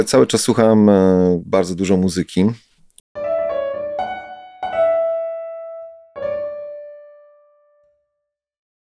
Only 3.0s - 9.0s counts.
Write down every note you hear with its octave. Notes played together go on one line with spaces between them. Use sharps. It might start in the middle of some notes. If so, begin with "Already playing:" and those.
D5
E5
D5
C#5
D5
F#5
F#5
E5
C#5
D5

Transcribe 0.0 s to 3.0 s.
cały czas słuchałem e, bardzo dużo muzyki